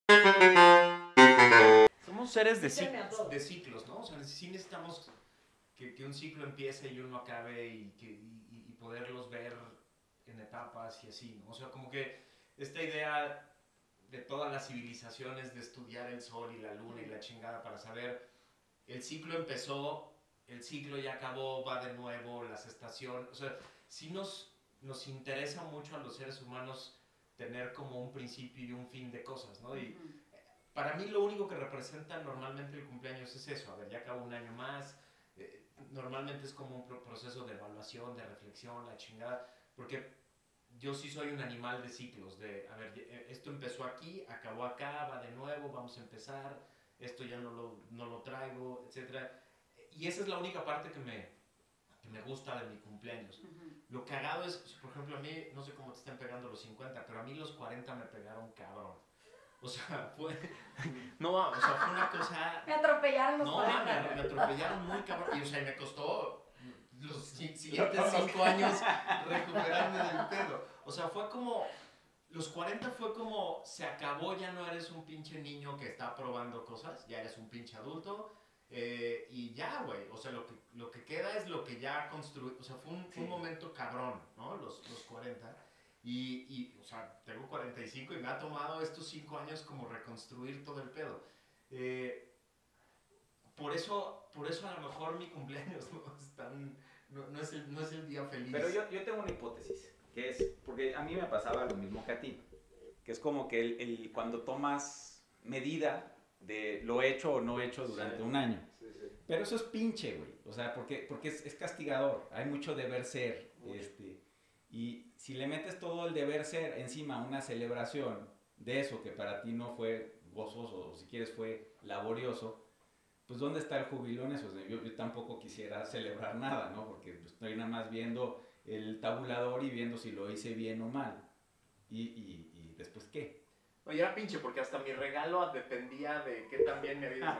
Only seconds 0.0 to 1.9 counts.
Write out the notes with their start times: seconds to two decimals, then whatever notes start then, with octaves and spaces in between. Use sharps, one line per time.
0.09 G#3
0.25 G3
0.40 F#3
0.55 F3
1.18 C3
1.38 B2
1.51 A#2
1.59 A2